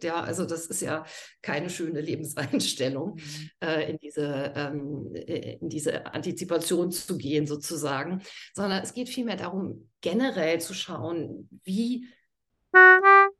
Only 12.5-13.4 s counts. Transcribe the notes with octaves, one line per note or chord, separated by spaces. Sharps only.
F#4
G4